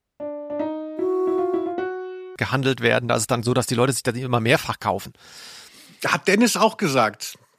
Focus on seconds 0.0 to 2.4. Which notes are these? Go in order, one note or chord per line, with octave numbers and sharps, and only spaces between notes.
D4
D4
D#4
E4 F#4
E4
F4
E4
F4
F#4